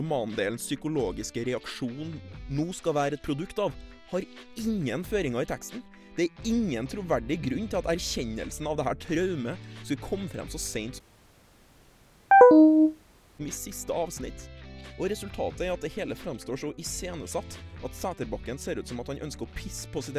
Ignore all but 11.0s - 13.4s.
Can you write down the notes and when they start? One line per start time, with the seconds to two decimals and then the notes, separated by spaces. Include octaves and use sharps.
12.31 G5
12.41 B4
12.51 D#4